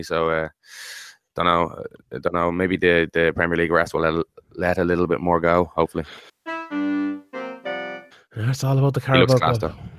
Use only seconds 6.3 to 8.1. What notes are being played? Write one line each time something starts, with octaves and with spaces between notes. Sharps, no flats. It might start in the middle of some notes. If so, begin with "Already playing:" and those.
E4
G2 G3 D4
F#3 A#3 C4
C3 F3 G3 D5 F#5